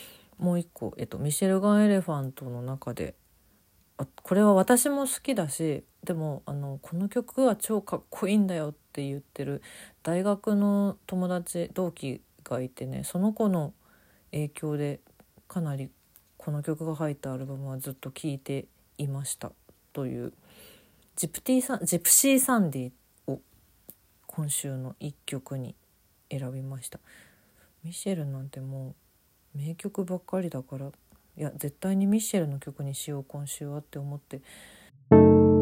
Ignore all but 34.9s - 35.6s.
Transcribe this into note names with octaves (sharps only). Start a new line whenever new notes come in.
F#2 C#3 A3 D#4 A4